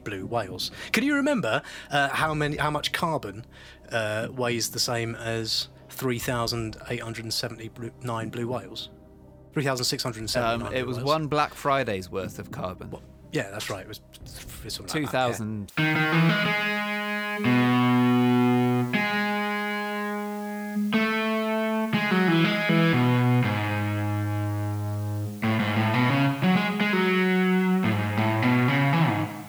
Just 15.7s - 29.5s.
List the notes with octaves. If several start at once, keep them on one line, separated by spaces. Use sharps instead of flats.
D#3
D#3
E3
G#3
G#3
B2
G#3
A3
G#3
F#3
E3
G#3
E3
B2
G#2
A2
G#2
A2
B2
C#3
F#3
G#3
G#3
F#3
A2
G#2
A2
B2
C#3
E3
G#2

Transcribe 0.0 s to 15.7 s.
blue whales? Can you remember uh, how many, how much carbon uh, weighs the same as 3,879 blue whales? 3,679. Um, it was whales. one Black Friday's worth of carbon. Yeah, that's right. It was like Two yeah. thousand